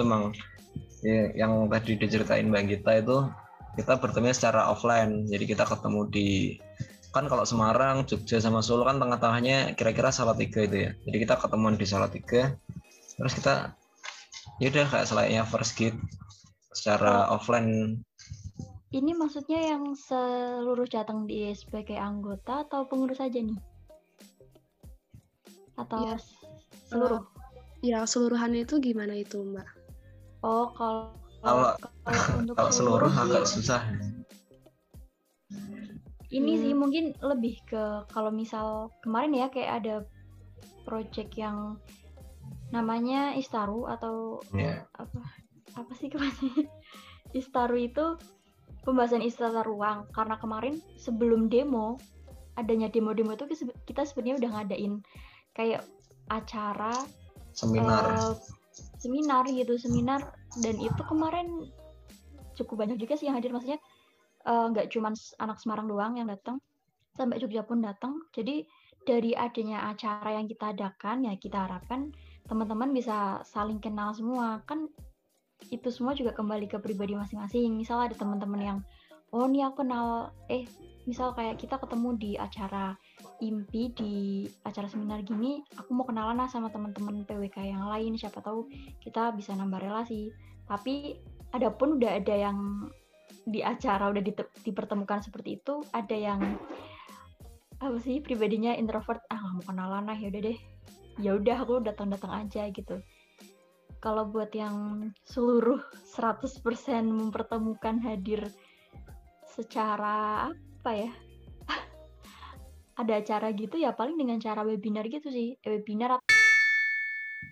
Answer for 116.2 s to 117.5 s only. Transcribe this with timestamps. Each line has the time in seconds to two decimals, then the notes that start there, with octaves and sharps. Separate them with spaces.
116.29 A6 C#7